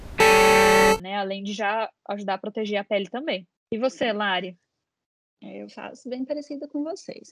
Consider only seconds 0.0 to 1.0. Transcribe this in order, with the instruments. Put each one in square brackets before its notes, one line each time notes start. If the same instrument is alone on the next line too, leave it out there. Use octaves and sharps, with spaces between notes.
[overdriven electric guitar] G3 C#4 [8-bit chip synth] A4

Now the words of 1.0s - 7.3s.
né? Além de já ajudar a proteger a pele também. E você, Lari? É, eu faço bem parecida com vocês,